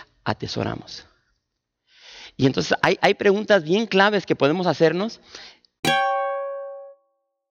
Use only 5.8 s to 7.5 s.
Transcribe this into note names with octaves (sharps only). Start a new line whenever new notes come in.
C#5 G5